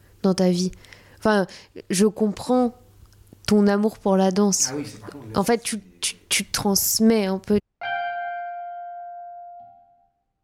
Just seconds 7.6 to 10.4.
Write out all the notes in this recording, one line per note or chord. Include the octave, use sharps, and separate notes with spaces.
F5 G5 G6